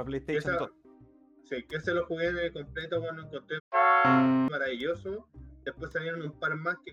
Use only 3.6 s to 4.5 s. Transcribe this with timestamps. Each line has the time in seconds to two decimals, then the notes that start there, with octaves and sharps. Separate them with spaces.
3.71 F#4 A4 C#5 F5
4.04 C3 C4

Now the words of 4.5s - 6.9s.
maravilloso. Después salieron un par más que